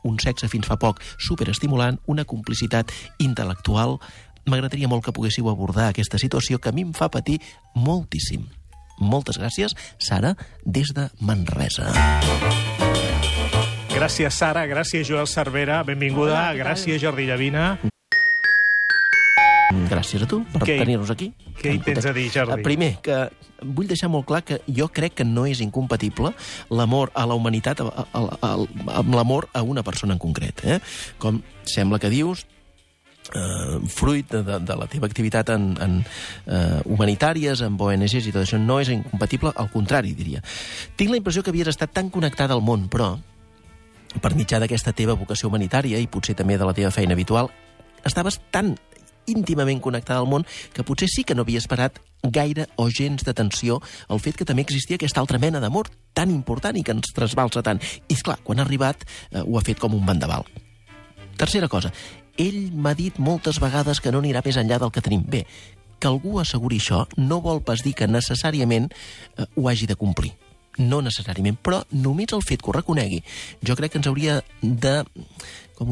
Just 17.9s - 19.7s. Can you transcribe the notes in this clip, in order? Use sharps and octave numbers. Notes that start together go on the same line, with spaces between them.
A#6
G#6
G6
C#7
G#5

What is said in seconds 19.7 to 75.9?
Gràcies a tu per tenir-nos aquí. Què hi tens a dir, Jordi? Eh, Primer, que vull deixar molt clar que jo crec que no és incompatible l'amor a la humanitat a- a- a- a- amb l'amor a una persona en concret. Eh? Com sembla que dius, eh, fruit de, de, de la teva activitat en, en eh, humanitàries, amb ONGs i tot això, no és incompatible, al contrari, diria. Tinc la impressió que havies estat tan connectada al món, però, per mitjà d'aquesta teva vocació humanitària i potser també de la teva feina habitual, estaves tan íntimament connectada al món que potser sí que no havia esperat gaire o gens d'atenció al fet que també existia aquesta altra mena d'amor tan important i que ens trasbalsa tant. I, és clar, quan ha arribat, eh, ho ha fet com un vendaval. Tercera cosa, ell m'ha dit moltes vegades que no anirà més enllà del que tenim. Bé, que algú asseguri això no vol pas dir que necessàriament eh, ho hagi de complir. No necessàriament, però només el fet que ho reconegui, jo crec que ens hauria de, com